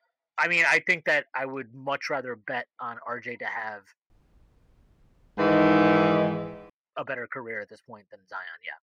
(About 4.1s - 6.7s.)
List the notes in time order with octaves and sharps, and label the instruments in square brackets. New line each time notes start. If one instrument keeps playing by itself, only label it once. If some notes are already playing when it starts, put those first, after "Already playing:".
[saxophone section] G#2 D#3 E3